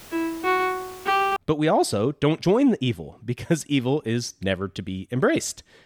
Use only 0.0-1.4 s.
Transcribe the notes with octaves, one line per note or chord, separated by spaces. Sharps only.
E4
F#4
G4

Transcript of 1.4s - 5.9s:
But we also don't join the evil because evil is never to be embraced.